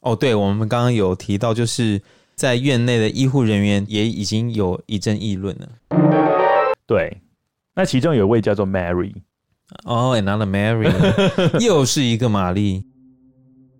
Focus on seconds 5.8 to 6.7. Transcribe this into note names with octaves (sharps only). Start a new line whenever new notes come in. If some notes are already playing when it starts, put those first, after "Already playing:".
D3 E3 F3 D4 D#4
D#4 A4 A#4 C#5 G5
F#4 A4 C#5 D#5
B4 C#5 D5 G5 A#5
A4 C5 E6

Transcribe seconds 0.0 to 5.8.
哦，对，我们刚刚有提到，就是在院内的医护人员也已经有一阵议论了。